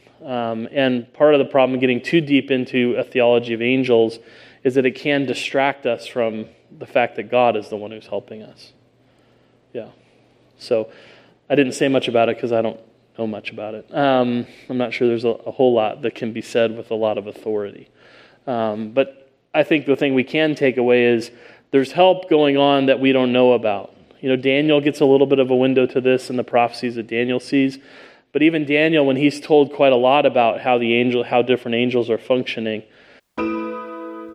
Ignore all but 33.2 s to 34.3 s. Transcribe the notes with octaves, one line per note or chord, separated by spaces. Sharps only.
A3 E4 B4 D#6 D7 E7